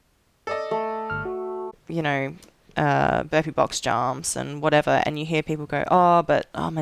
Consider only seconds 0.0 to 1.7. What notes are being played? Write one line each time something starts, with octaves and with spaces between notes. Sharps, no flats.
A4 D5 D#5
A3
G1 F6
F#4